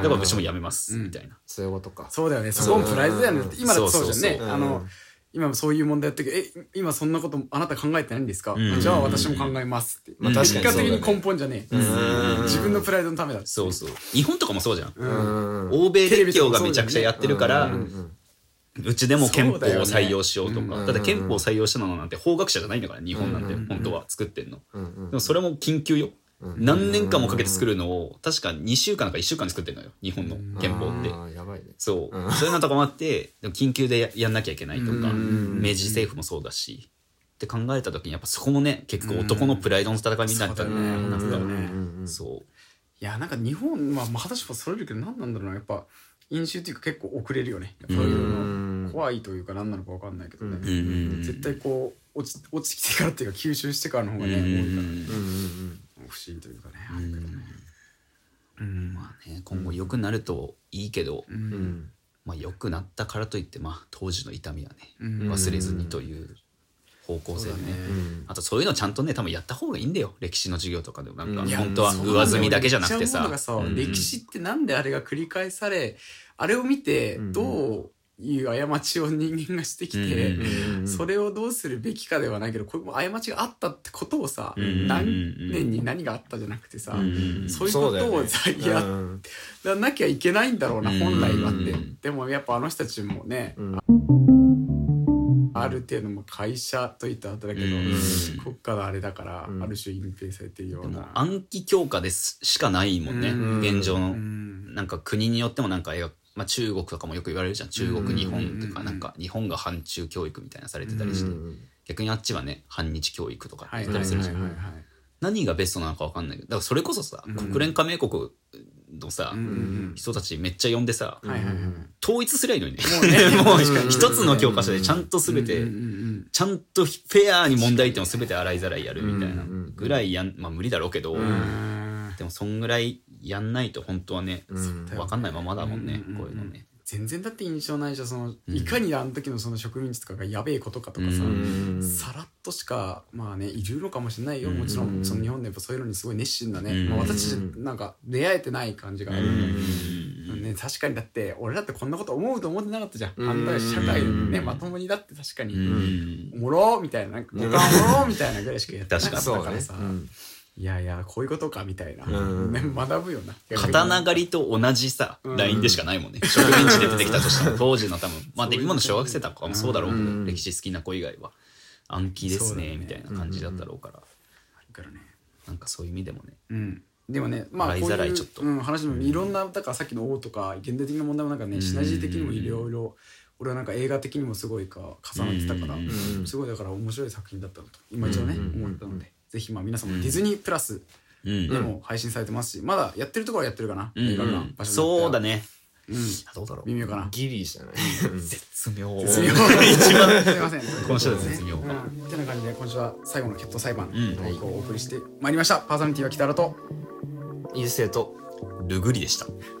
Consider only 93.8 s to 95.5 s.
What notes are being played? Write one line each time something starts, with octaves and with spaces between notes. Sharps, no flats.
D2 A#3
C3 D4
D2 C4
D3
D2
D3
C2 D4
C3